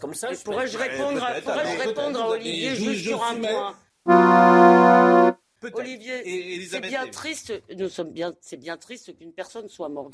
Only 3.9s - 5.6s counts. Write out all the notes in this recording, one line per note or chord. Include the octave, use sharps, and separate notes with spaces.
F#3 B3 F4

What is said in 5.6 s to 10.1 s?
Olivier, c'est bien triste, nous sommes bien, c'est bien triste qu'une personne soit morte.